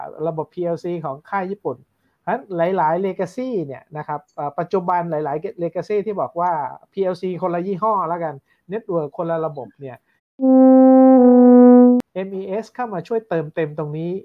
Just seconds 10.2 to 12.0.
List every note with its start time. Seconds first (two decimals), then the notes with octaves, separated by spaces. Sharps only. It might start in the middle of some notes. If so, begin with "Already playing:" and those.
10.42 C4
11.18 B3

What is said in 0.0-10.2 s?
ระบบ PLC ของค่ายญี่ปุ่น เพราะหลายๆ legacy เนี่ยนะครับ ปัจจุบันหลายๆ legacy ที่บอกว่า PLC คนละยี่ห้อแล้วกัน Network คนละระบบเนี่ย